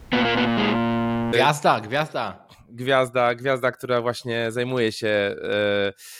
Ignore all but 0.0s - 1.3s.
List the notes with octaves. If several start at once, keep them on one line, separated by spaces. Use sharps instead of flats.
A#2 B3
A#3
B3
G#3